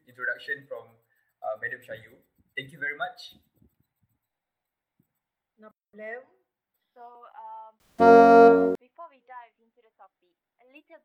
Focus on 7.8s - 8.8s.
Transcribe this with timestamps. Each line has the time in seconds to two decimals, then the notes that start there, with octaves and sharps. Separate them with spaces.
8.00 F#2 A#3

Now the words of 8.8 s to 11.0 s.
before we dive into the topic, a little